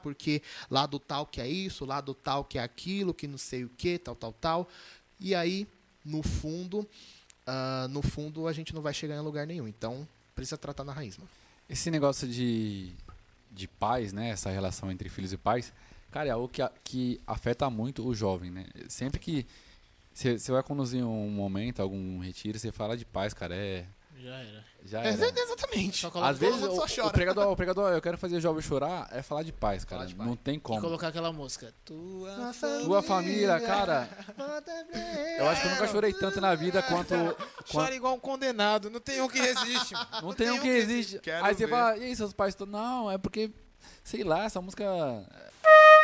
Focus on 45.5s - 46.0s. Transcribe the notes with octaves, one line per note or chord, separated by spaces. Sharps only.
D#5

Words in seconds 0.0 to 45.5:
porque lado tal que é isso, lado tal que é aquilo, que não sei o que, tal, tal, tal. E aí, no fundo, uh, no fundo, a gente não vai chegar em lugar nenhum. Então, precisa tratar na raiz, mano. Esse negócio de de pais, né? Essa relação entre filhos e pais, cara, é algo que, que afeta muito o jovem, né? Sempre que você vai conduzir um momento, algum retiro, você fala de pais, cara, é já era. Já era. É, exatamente. Às vezes o, o, pregador, o pregador, eu quero fazer o jovem chorar, é falar de paz, cara. De Não tem como. E colocar aquela música. Tua, família. Tua família, cara. eu acho que eu nunca chorei tanto na vida quanto. Chora igual um condenado, não tem um que resiste. Não, não tem um que resiste. Aí você fala, e aí, seus pais estão. Não, é porque, sei lá, essa música.